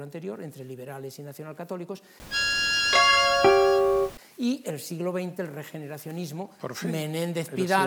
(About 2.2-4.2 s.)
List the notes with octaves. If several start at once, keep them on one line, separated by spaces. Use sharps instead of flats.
F6 G#6
C#5 F5
G4